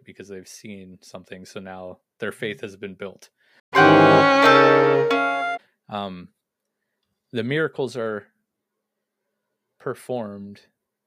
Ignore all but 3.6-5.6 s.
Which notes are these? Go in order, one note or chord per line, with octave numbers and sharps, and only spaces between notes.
G#2 D#3 E3 C#4 G4 F#5 G5 C6
C#3 D4 D#4 A4 A#4
C#4 F5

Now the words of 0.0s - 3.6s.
Because they've seen something so now their faith has been built.